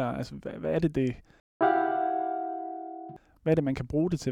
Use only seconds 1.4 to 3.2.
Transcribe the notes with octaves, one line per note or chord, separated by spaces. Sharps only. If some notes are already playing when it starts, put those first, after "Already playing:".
E4 F#4 G4 F5 F#5